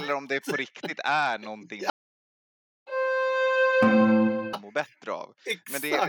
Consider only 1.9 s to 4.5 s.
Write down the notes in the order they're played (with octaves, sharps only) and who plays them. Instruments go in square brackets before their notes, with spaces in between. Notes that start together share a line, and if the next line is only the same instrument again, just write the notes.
[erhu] C5
[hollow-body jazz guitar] A2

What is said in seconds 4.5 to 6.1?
man mår bättre av. Men det, exakt.